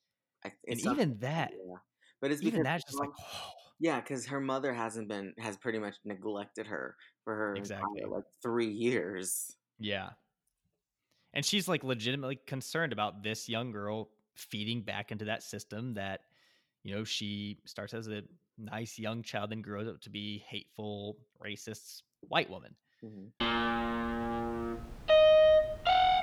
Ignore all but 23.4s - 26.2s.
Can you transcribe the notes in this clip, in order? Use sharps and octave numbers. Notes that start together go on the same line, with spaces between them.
A#2
D#5
F5 F#5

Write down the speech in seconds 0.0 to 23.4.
I, And even that, yeah. But it's even because that's just like, yeah, because her mother hasn't been has pretty much neglected her for her Exactly. entire, like three years. Yeah. And she's like legitimately concerned about this young girl feeding back into that system that, you know, she starts as a nice young child and grows up to be hateful, racist white woman Mhm.